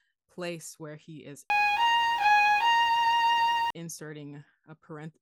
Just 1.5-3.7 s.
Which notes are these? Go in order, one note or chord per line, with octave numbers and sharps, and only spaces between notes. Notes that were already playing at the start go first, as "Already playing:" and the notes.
Already playing: G#5
A#5
G#5
A#5